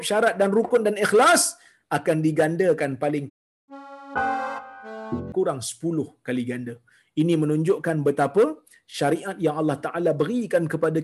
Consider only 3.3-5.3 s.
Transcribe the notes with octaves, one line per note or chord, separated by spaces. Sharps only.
C#4
A#3 C#4 C5 G5 D#6 F#6
A3
F1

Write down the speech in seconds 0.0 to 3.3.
syarat dan rukun dan ikhlas, akan digandakan paling